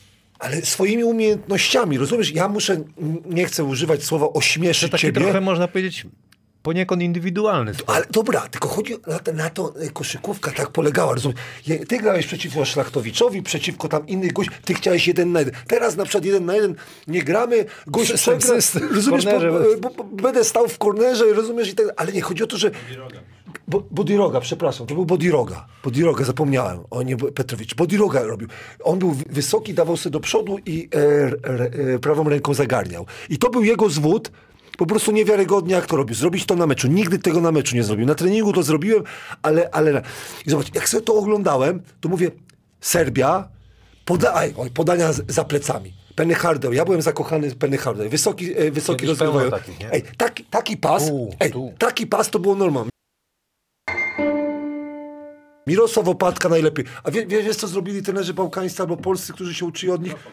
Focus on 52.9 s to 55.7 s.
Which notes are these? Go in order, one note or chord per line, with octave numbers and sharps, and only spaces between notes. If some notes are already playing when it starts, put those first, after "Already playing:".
C7
D4